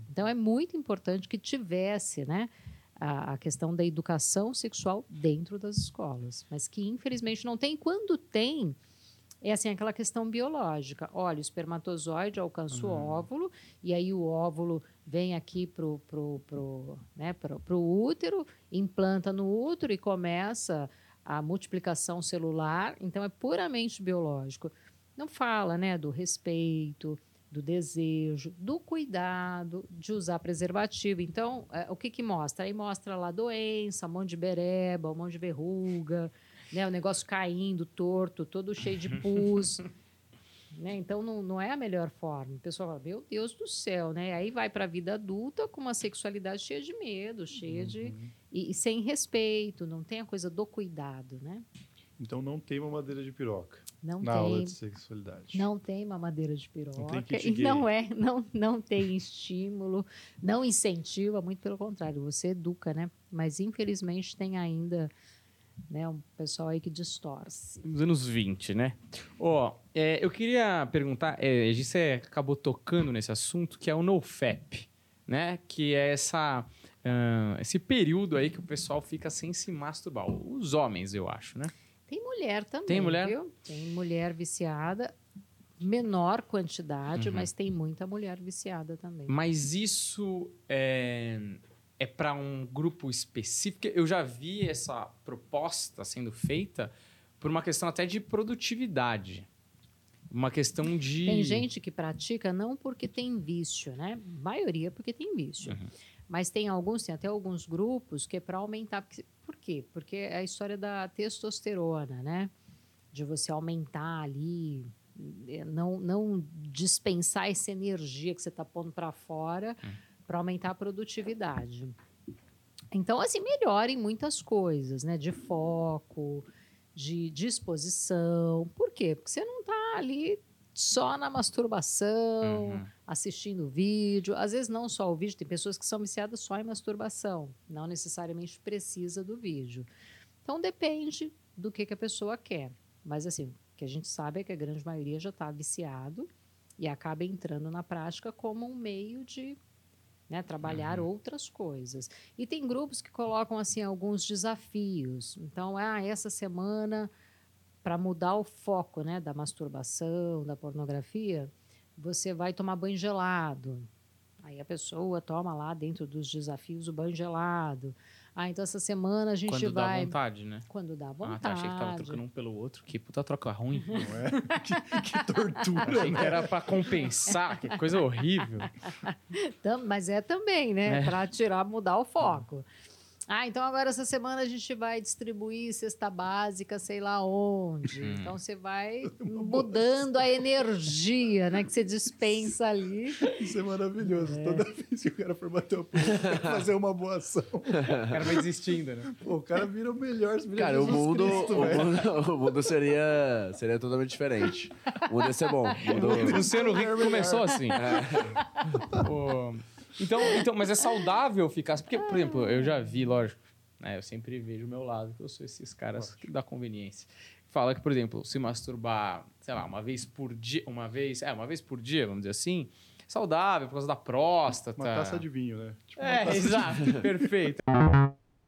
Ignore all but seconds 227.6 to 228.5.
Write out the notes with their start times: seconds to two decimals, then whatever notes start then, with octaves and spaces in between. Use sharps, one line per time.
227.68 C3
227.74 B2
227.80 D#3
227.87 E2
227.93 C#3